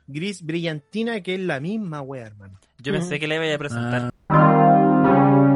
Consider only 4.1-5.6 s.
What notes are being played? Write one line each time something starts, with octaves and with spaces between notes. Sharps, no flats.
D#3 G3 C4 F4
C#3 G3 C#4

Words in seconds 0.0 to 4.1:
Gris Brillantina, que es la misma wea, hermano. Yo pensé que le iba a presentar Ah.